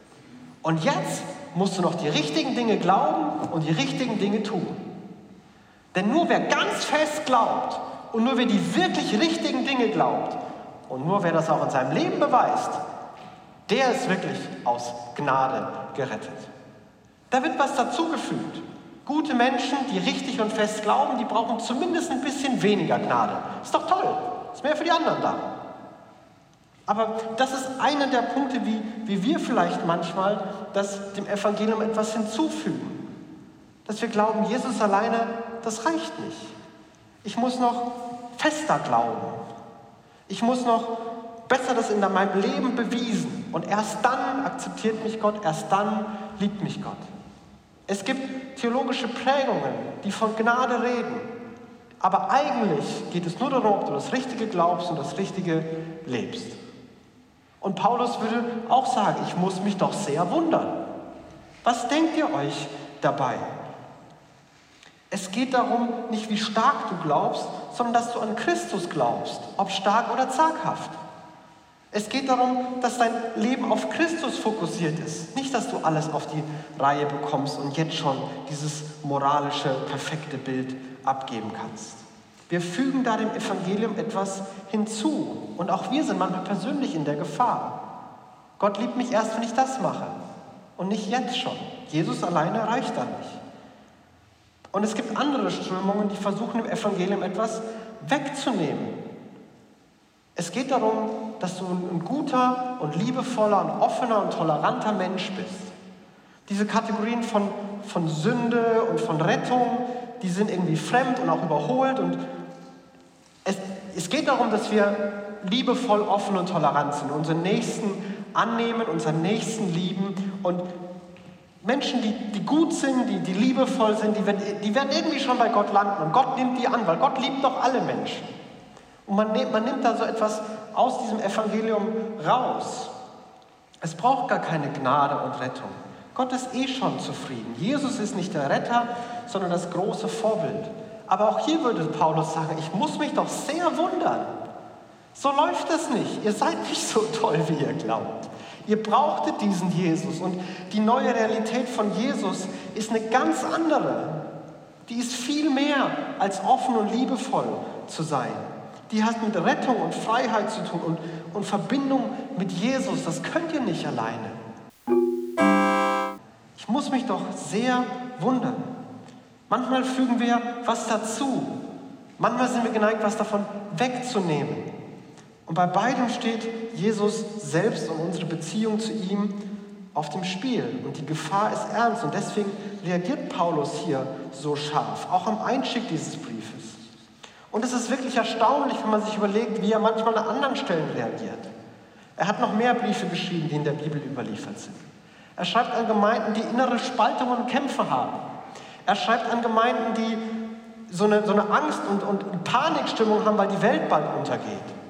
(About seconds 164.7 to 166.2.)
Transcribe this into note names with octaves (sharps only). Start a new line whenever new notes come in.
B3 F4 F#4
G3 D4 E4 G4 C5 E5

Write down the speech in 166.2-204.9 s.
Ich muss mich doch sehr wundern. Manchmal fügen wir was dazu. Manchmal sind wir geneigt, was davon wegzunehmen. Und bei beidem steht Jesus selbst und unsere Beziehung zu ihm auf dem Spiel und die Gefahr ist ernst und deswegen reagiert Paulus hier so scharf, auch am Einschick dieses Briefes. Und es ist wirklich erstaunlich, wenn man sich überlegt, wie er manchmal an anderen Stellen reagiert. Er hat noch mehr Briefe geschrieben, die in der Bibel überliefert sind. Er schreibt an Gemeinden, die innere Spaltungen und Kämpfe haben. Er schreibt an Gemeinden, die so eine, so eine Angst und, und Panikstimmung haben, weil die Welt bald untergeht.